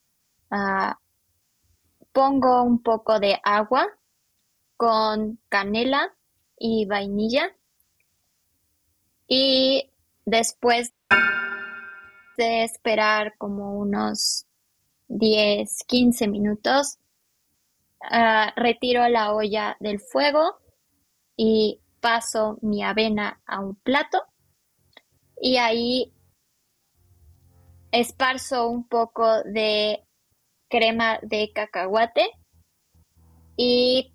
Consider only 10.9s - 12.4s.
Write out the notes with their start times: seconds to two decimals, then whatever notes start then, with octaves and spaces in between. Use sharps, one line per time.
11.11 F6 G6 A6 C#7 D#7 F7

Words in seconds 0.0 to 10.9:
Ah, pongo un poco de agua con canela y vainilla y después